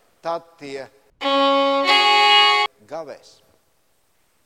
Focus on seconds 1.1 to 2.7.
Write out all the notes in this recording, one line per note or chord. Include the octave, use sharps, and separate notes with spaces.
C#4
F#4 G#4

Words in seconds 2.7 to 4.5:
gavēs.